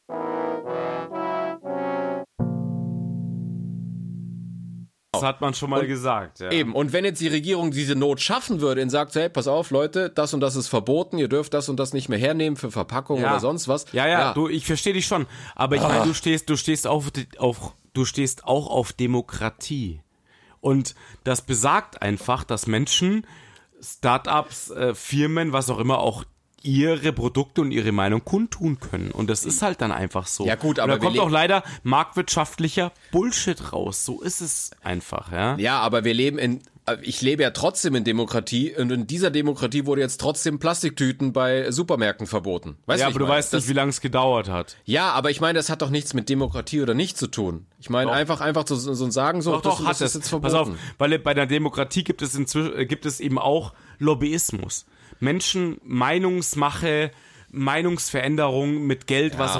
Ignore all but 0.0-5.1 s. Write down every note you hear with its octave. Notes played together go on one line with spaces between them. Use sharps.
A1 E3 B3 D#4 E4 A#4
F#2 B2 E3
C#2 C#3 F#3 E4
C3 F#3 C#4
A#2 C#3 F3 A#3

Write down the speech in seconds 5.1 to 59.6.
Das hat man schon mal gesagt. Ja. Eben, und wenn jetzt die Regierung diese Not schaffen würde und sagt, hey, pass auf, Leute, das und das ist verboten, ihr dürft das und das nicht mehr hernehmen für Verpackung Ja. oder sonst was. Ja, ja, du, ich verstehe dich schon. Aber ich meine, du stehst, du stehst auf, auf, du stehst auch auf Demokratie. Und das besagt einfach, dass Menschen, Startups, äh, Firmen, was auch immer, auch ihre Produkte und ihre Meinung kundtun können. Und das ist halt dann einfach so. Ja, gut, und aber da wir kommt auch leider marktwirtschaftlicher Bullshit raus. So ist es einfach, ja. Ja, aber wir leben in, ich lebe ja trotzdem in Demokratie und in dieser Demokratie wurde jetzt trotzdem Plastiktüten bei Supermärkten verboten. Weißt Ja, aber du meine? weißt das, nicht, wie lange es gedauert hat. Ja, aber ich meine, das hat doch nichts mit Demokratie oder nicht zu tun. Ich meine, Doch. einfach, einfach zu, so ein sagen, so, Doch, doch, das, hat das jetzt Pass verboten. auf, weil bei der Demokratie gibt es inzwischen, äh, gibt es eben auch Lobbyismus. Menschen Meinungsmache Meinungsveränderung mit Geld, was Ja.